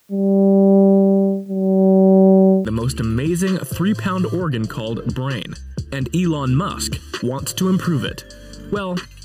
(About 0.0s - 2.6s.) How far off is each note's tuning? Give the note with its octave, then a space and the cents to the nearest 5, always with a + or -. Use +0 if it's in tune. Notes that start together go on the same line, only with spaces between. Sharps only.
G3 -5
G3 -45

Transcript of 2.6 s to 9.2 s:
the most amazing three pound organ called brain. And Elon Musk wants to improve it. Well,